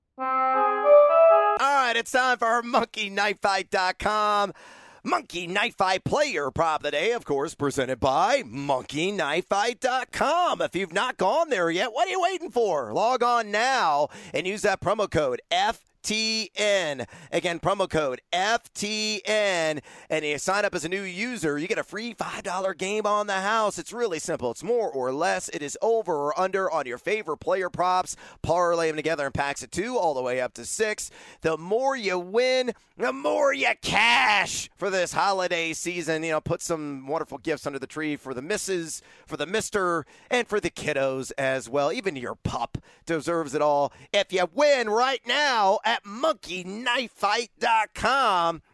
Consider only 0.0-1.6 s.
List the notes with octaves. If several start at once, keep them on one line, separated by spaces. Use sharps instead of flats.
C4
G#4
D5
E5
G#4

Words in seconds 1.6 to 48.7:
All right, it's time for our MonkeyKnifeFight.com. Monkey Knife Fight player prop of the day, of course, presented by MonkeyKnifeFight.com. If you've not gone there yet, what are you waiting for? Log on now and use that promo code FTN. Again, promo code FTN. And you sign up as a new user, you get a free $5 game on the house. It's really simple. It's more or less. It is over or under on your favorite player props. Parlay them together in packs of two, all the way up to six. The more you win, the more you cash for this holiday season. You know, put some wonderful gifts under the tree for the misses, for the mister, and for the kiddos as well. Even your pup deserves it all. If you win right now at monkeyknifefight.com.